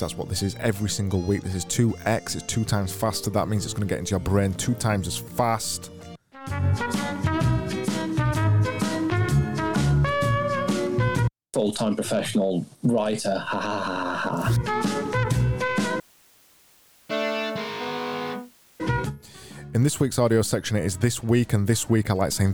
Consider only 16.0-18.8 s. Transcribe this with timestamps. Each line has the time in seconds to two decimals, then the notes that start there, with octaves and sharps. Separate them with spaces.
17.11 A3 D4
17.56 G#3 A#4
17.80 B3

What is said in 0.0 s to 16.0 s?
That's what this is every single week. This is 2x, it's two times faster. That means it's going to get into your brain two times as fast. full time professional writer. Ha ha ha ha.